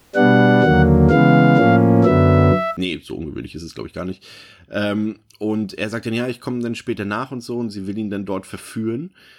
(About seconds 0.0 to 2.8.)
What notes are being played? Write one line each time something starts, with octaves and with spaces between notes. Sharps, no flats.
B2 G3 B3 D4 F#5
D#2 D3 F#3 A#3
C#3 E3 G#3 B3 F5
A2 F3 A#3 C#4
F#2 D3 F#3 B3 E5